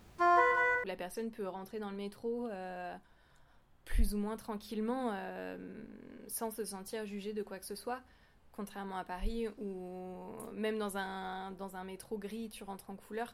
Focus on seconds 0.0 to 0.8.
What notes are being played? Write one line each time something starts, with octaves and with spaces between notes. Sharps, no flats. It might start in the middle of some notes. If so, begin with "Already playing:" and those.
F4
B4
B4